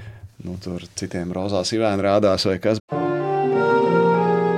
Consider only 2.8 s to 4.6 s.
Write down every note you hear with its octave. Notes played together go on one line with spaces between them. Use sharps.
D3 F4
G4
C3
A#2 A#4
C3
F3 A#4
G#4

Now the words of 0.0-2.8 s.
Nu, tur citiem rozā sīvēna rādās, vai kas.